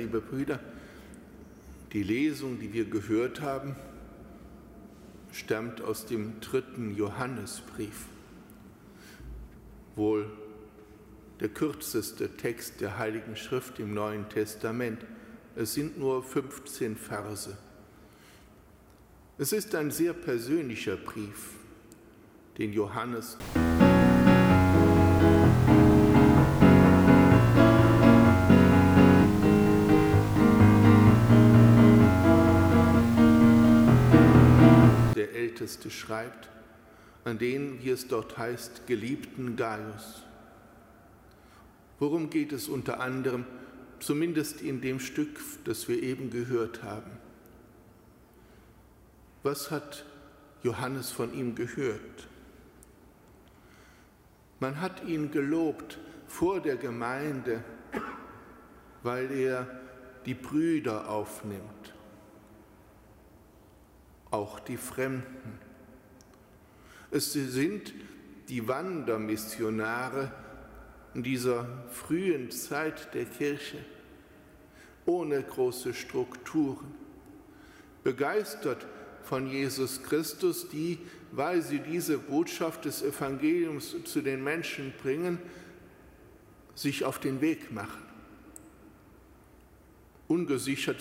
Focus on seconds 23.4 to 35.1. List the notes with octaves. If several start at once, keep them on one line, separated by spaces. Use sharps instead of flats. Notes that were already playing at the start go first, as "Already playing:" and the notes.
E2
B2 F#3 C#4
E2
B2 F#3 C#4
F#2
E3 G#3
F#2
E3 G#3
E1
D#2 C#3 G#3 D#4
E1
D#2 C#3 G#3 D#4
F#1
F#2 C#3 F#3 B3
F#1
F#2 C#3 F#3 B3
A#1
A#2 A#3 C#4 E4
A#1
A#2 A#3 C#4 E4
F#2
C#3 F#3 B3
F#2
C#3 F#3 B3
G#2
D#3 G#3
G#2
D#3 G#3
G#1
G#2 D#3 A#3
G#1
G#2 D#3 A#3
A#1
A#2 G#3 D#4
A#1
A#2 G#3 D#4
F#2
E3 A#3 E4
F#2
E3 A#3 E4
A#2
A#3 D#4
A#2
A#3 D#4
E1
E2 D#3 A#3 E4
E1
E2 D#3 A#3 E4
A#1